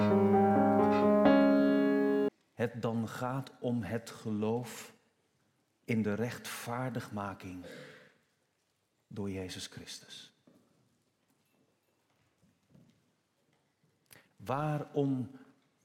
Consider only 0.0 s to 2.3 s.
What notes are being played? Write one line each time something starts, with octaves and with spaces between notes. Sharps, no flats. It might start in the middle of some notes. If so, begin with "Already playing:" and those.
Already playing: G#2
G3
G4
C#4
G#3
G#3
C#4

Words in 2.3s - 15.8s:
het dan gaat om het geloof in de rechtvaardigmaking door Jezus Christus. Waarom